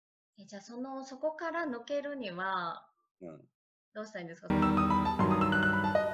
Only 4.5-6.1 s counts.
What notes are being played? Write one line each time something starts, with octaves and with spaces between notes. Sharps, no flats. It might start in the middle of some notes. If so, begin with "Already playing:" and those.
Already playing: E2 D#3 G3
E6
D#6
B5
A5
G2 D#3 F#3 C6
D#6
E6
F#6
F#6
B5
A5
D#5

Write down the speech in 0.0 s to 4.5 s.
えじゃあそのそこから抜けるには、うん、どうしたらいいんですか？